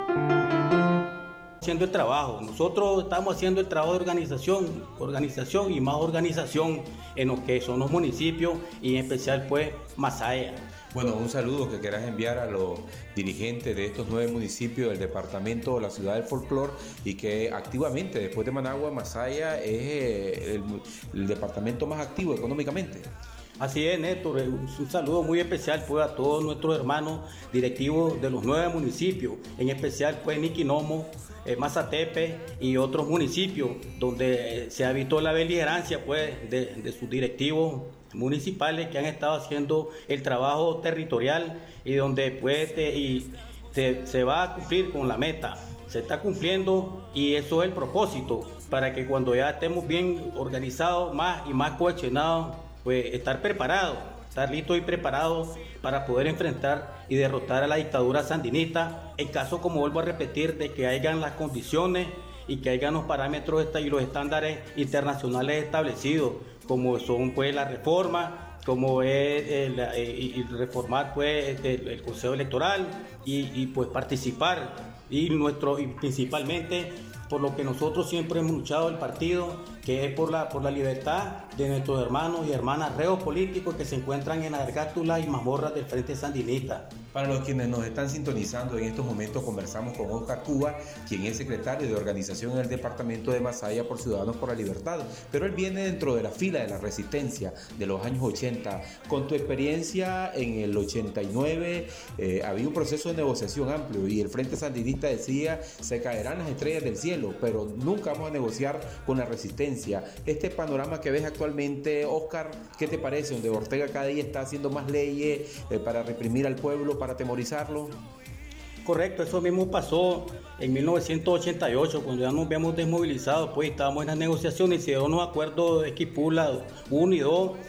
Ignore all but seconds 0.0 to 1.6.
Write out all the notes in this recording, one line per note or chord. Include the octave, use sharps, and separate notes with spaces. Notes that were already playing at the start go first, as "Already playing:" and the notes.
Already playing: G4
F4
D3
F4
D3
E4
F3 F4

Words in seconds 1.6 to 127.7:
haciendo el trabajo. Nosotros estamos haciendo el trabajo de organización, organización y más organización en los que son los municipios y en especial pues Masaya. Bueno, un saludo que quieras enviar a los dirigentes de estos nueve municipios del departamento de la ciudad del folclor y que activamente, después de Managua, Masaya es eh, el departamento más activo económicamente. Así es, Néstor, un saludo muy especial pues, a todos nuestros hermanos directivos de los nueve municipios, en especial pues Niquinomo, eh, Mazatepe y otros municipios donde eh, se ha visto la beligerancia pues, de, sus directivos municipales que han estado haciendo el trabajo territorial y donde pues, y se va a cumplir con la meta. Se está cumpliendo y eso es el propósito para que cuando ya estemos bien organizados más y más cohesionados pues estar preparado, estar listo y preparado para poder enfrentar y derrotar a la dictadura sandinista en caso, como vuelvo a repetir, de que hayan las condiciones y que hayan los parámetros y los estándares internacionales establecidos, como son pues la reforma, como es eh, reformar pues el, Consejo Electoral y, pues participar. Y nuestro y principalmente por lo que nosotros siempre hemos luchado el partido, que es por la, por la libertad de nuestros hermanos y hermanas reos políticos que se encuentran en las y mazmorras del Frente Sandinista. Para los quienes nos están sintonizando en estos momentos, conversamos con Oscar Cuba, quien es secretario de organización en el departamento de Masaya por Ciudadanos por la Libertad. Pero él viene dentro de la fila de la resistencia de los años 80. Con tu experiencia en el 89, eh, había un proceso de negociación amplio y el Frente Sandinista decía: se caerán las estrellas del cielo, pero nunca vamos a negociar con la resistencia. Este panorama que ves actualmente, Oscar, ¿qué te parece? Donde Ortega cada está haciendo más leyes eh, para reprimir al pueblo, para atemorizarlo. Correcto, eso mismo pasó en 1988, cuando ya nos habíamos desmovilizado, pues estábamos en las negociaciones y se dieron los acuerdos de Esquipula 1 y 2